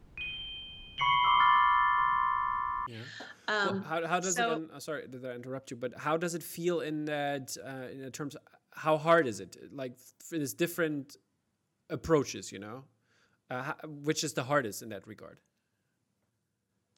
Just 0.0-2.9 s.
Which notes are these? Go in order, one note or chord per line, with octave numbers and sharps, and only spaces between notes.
D#7 G7
B5 C#6 C7 C#7 F#7 G7
B5 C6 D6 E6 G7
E6 F6 A6
C6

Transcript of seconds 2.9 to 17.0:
Yeah. Um, Well, how, how does so- it? Un- uh, sorry, did I interrupt you? But how does it feel in that? Uh, in terms, how hard is it? Like for there's different approaches, you know. Uh, ho- which is the hardest in that regard?